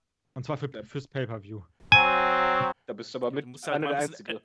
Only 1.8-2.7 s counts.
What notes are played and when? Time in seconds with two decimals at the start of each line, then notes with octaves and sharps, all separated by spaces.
1.92 F#3 C4 G#5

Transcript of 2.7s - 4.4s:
Da bist du aber Ja, mit du musst halt einer der Einzige.